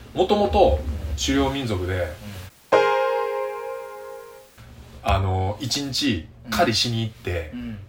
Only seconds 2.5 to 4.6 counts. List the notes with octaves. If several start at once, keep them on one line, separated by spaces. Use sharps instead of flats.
G#4 A#4 C5 G#5